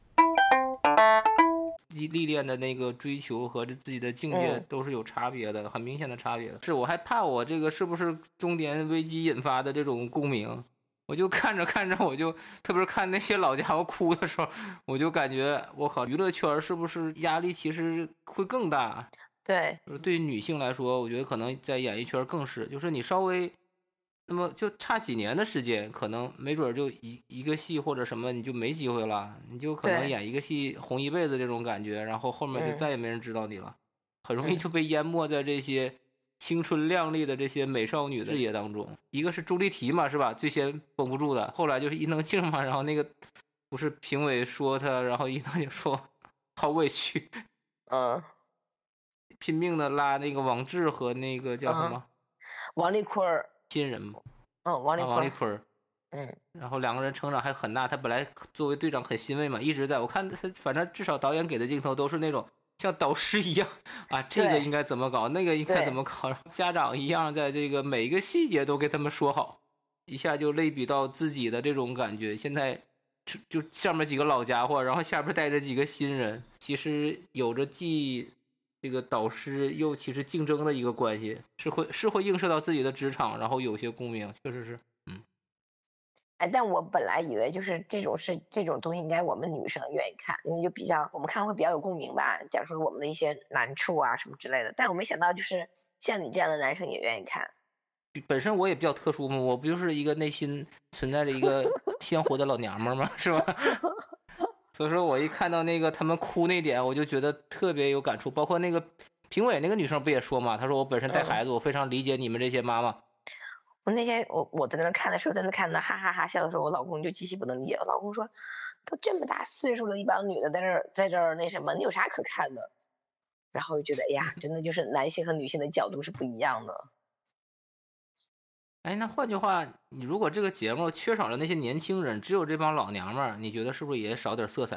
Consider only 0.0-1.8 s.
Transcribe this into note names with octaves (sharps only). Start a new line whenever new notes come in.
E4
G5
C4
D3
A3
A4
E4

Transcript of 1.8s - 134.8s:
历历练的那个追求和自己的境界都是有差别的，很明显的差别的。是我还怕我这个是不是中年危机引发的这种共鸣？我就看着看着，我就特别是看那些老家伙哭的时候，我就感觉我靠，娱乐圈是不是压力其实会更大？对，就是对于女性来说，我觉得可能在演艺圈更是，就是你稍微，那么就差几年的时间，可能没准就一一个戏或者什么，你就没机会了，你就可能演一个戏红一辈子这种感觉，然后后面就再也没人知道你了，很容易就被淹没在这些青春靓丽的这些美少女的视野当中。一个是朱丽缇嘛，是吧？最先绷不住的，后来就是伊能静嘛，然后那个不是评委说她，然后伊能静说好委屈，嗯。拼命的拉那个王志和那个叫什么、嗯、王丽坤儿新人嘛，嗯，王丽啊、王丽坤儿，嗯，然后两个人成长还很大。他本来作为队长很欣慰嘛，一直在我看他，反正至少导演给的镜头都是那种像导师一样啊，这个应该怎么搞，那个应该怎么搞，家长一样在这个每一个细节都给他们说好，一下就类比到自己的这种感觉。现在就上面几个老家伙，然后下边带着几个新人，其实有着既。这个导师又其实竞争的一个关系，是会是会映射到自己的职场，然后有些共鸣，确实是，嗯。哎，但我本来以为就是这种是这种东西，应该我们女生愿意看，因为就比较我们看会比较有共鸣吧，讲说我们的一些难处啊什么之类的。但我没想到，就是像你这样的男生也愿意看。本身我也比较特殊嘛，我不就是一个内心存在着一个鲜活的老娘们吗？是吧？所以说我一看到那个他们哭那点，我就觉得特别有感触。包括那个评委那个女生不也说嘛，她说我本身带孩子，我非常理解你们这些妈妈。我那天我我在那看的时候，在那看的哈哈哈笑的时候，我老公就极其不能理解。我老公说：“都这么大岁数了，一帮女的在这儿在这儿那什么，你有啥可看的？”然后就觉得，哎呀，真的就是男性和女性的角度是不一样的。哎，那换句话，你如果这个节目缺少了那些年轻人，只有这帮老娘们儿，你觉得是不是也少点色彩？